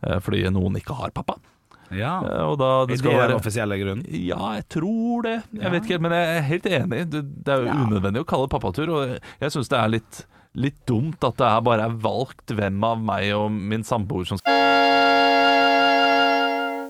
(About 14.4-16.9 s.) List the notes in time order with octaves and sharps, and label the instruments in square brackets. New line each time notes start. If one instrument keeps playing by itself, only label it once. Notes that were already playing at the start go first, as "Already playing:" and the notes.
[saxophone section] C#4 A#4 F5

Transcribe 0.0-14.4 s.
eh, fordi noen ikke har pappa. Ja. Og da det skal er være den offisielle grunnen. Ja, jeg tror det. Jeg vet ikke, men jeg er helt enig. Det, er jo unødvendig å kalle det pappatur. Og jeg syns det er litt, litt dumt at det er bare er valgt hvem av meg og min samboer som